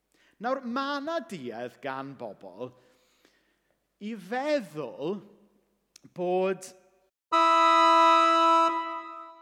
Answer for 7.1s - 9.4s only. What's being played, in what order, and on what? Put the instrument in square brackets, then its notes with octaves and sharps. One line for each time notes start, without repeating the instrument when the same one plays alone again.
[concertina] E4 B5 D#6 E6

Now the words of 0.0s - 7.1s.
Nawr, mae yna duedd gan bobl i feddwl bod